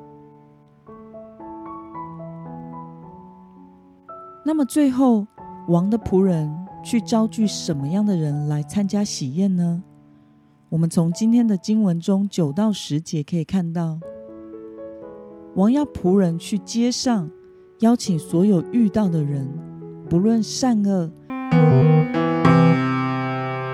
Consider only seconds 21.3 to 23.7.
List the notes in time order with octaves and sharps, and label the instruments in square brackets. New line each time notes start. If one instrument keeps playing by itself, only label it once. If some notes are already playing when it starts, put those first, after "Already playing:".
Already playing: [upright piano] C4
[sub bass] E3 [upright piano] B3
[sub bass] D#3
C3
D#3
[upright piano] E3
[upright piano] C3 [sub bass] E3